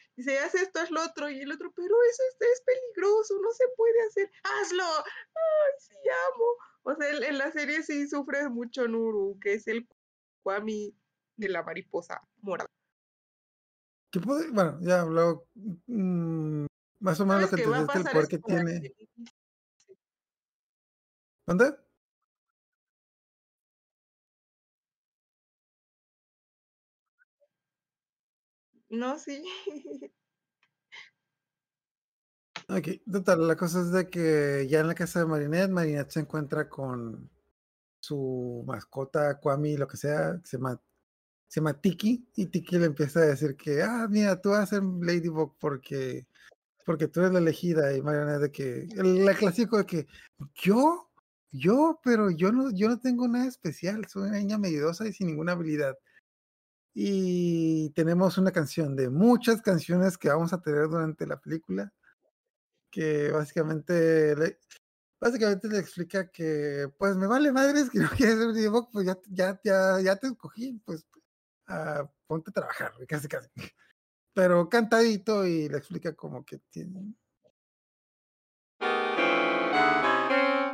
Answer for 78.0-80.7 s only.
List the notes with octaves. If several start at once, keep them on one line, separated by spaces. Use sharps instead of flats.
A3 B3 D#4 G4 G#4 A#4
E3 F3 A3 C4 C#4 D#4
D#2 D3 E4 G#4 F#5
C3 C#4 D#4 E4
C4 C#4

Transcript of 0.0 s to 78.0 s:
Dice, haz esto, haz lo otro, y el otro, pero eso es, es peligroso, no se puede hacer, hazlo, ay, sí, amo. O sea, en, en la serie sí sufre mucho Nuru, que es el Kwami de la mariposa morada. ¿Qué puede- Bueno, ya habló mm, más o menos lo ¿Sabes que entendiste el poder Es que tiene. ¿Dónde? No, sí. Ok, total, la cosa es de que ya en la casa de Marinette, Marinette se encuentra con su mascota, Kwami, lo que sea, que se llama, se llama Tiki, y Tiki le empieza a decir que, ah, mira, tú vas a ser Ladybug porque, porque tú eres la elegida, y Marinette de que, el clásico de que, yo, yo, pero yo no, yo no tengo nada especial, soy una niña medidosa y sin ninguna habilidad. Y tenemos una canción de muchas canciones que vamos a tener durante la película que básicamente le, básicamente le explica que pues me vale madres que no quieres ser Ladybug, pues ya, ya, ya, ya te escogí, pues ah, ponte a trabajar, casi casi. Pero cantadito y le explica como que tiene.